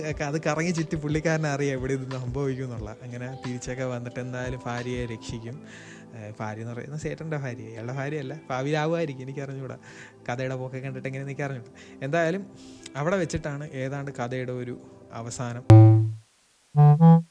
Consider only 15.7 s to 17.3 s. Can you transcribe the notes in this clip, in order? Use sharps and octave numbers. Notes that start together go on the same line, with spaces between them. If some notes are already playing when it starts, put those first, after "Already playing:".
Already playing: A2
D3
E3